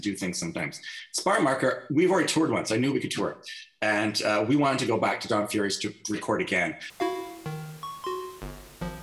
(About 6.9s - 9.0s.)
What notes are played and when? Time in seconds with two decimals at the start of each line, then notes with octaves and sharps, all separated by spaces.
7.00 E4 F#4 F5
7.46 D#3
7.83 C#6
8.04 F#4 C6
8.42 G1
8.81 G#1 F3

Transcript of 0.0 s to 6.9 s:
do things sometimes. Spark Marker, we've already toured once. I knew we could tour. And uh, we wanted to go back to Don Furies to record again.